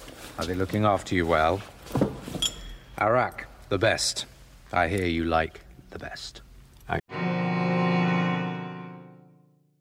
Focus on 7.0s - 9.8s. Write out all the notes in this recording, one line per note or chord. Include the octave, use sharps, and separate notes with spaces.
B2 D3 F3 C4 F#4 A#4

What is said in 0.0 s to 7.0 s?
Are they looking after you well? Arak, the best. I hear you like the best. I